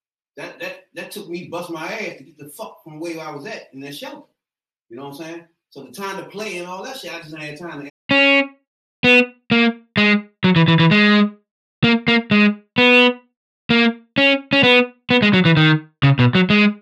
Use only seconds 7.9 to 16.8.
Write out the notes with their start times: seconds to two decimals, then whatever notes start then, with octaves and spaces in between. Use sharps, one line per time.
8.11 C#4
9.04 B3
9.51 A#3
9.97 G#3
10.44 F#3
10.56 E3
10.68 E3
10.79 E3
10.91 G#3
11.84 A#3
12.08 A#3
12.31 G#3
12.78 B3
13.70 A#3
14.18 C#4
14.53 C#4
14.63 B3
15.10 B3
15.22 G#3
15.33 F#3
15.45 E3
15.57 D#3
16.03 C#3
16.19 B2
16.35 F#3
16.50 G#3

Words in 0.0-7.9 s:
That that that took me bust my ass to get the fuck from where I was at in that shelter. You know what I'm saying? So the time to play and all that shit, I just ain't had time to